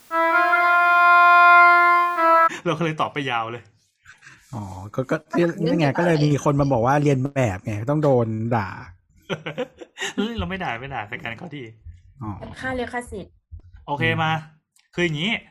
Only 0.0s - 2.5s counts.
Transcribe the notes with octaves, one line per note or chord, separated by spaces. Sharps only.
E4
F4
F4
E4